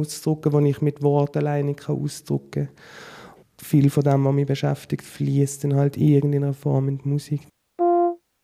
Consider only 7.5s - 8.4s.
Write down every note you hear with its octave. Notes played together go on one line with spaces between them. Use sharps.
F4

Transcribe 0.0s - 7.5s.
auszudrücken, die ich mit Worten alleine ausdrücken kann. Viel von dem, was mich beschäftigt, fließt dann halt in irgendeiner Form in die Musik